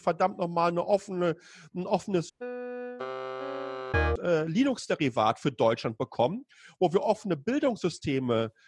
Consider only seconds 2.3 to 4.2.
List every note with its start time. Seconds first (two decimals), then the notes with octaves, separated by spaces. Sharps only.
2.41 B3
3.00 C3
3.40 C#4
3.94 D#2 A#2 D#3 G#5 D6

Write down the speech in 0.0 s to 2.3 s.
ich verdammt nochmal eine offene, ein offenes